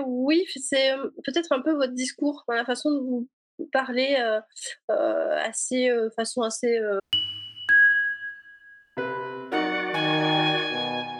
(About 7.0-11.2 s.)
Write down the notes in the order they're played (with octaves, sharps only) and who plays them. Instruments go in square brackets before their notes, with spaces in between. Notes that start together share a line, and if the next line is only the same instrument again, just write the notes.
[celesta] F#7
G#6
[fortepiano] C3 B4
[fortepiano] F#3 D#4 A#4 [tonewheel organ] F#4 D5 [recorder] F#5
[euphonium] D#3 [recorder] G#5
[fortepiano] G5
[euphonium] B2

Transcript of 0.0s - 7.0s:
oui, c'est euh, peut-être un peu votre discours, la façon de vous parler, euh, euh assez, façon assez,